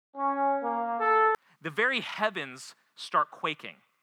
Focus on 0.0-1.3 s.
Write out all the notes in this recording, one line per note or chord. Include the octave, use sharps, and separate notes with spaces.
C#4
A#3
A4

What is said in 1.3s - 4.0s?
the very heavens start quaking